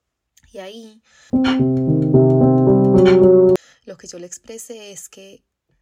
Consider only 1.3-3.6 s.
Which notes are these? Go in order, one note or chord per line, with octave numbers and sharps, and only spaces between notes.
C4
C3
D#3
C3
C4
G3
F#3
F#3